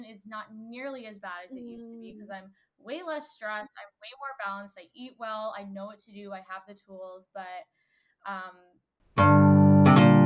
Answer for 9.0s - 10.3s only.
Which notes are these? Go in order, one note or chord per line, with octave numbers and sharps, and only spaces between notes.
G2 D3 G3 D4
C3
A#2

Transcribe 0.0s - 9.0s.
is not nearly as bad as it mm. used to be because mm. I'm way less stressed. I'm way more balanced. I eat well. I know what to do. I have the tools, but um,